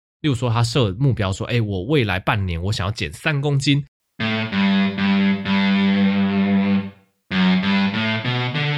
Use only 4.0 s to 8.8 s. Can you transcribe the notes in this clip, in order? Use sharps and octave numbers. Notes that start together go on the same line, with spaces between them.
A2
G2
G2
G2
F#2
G2
A2
B2
D3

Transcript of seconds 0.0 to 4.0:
例如说他设目标说，哎，我未来半年我想要减三公斤，